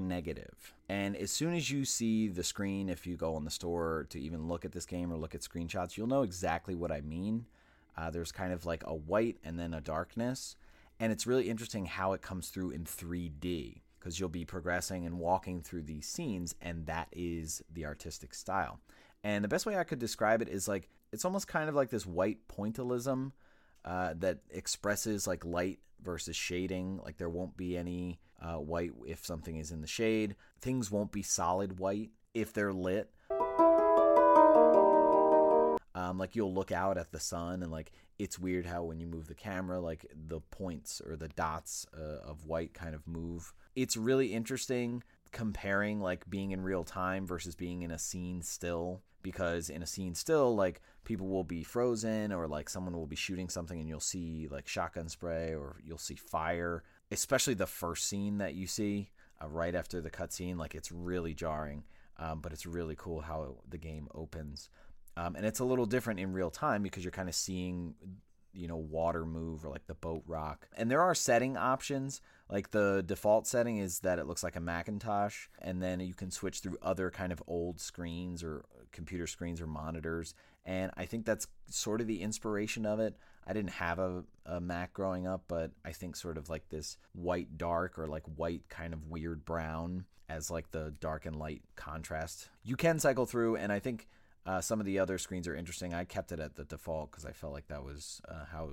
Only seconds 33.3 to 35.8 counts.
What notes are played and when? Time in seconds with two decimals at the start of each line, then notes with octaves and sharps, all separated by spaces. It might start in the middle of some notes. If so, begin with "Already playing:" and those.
Already playing: G4 E5
33.40 B4
33.59 E4
33.78 G#4
33.97 D5
34.16 B4
34.36 D#4
34.55 A#3
34.74 G3
34.93 D#4
35.12 G3
35.32 D#4
35.51 A#3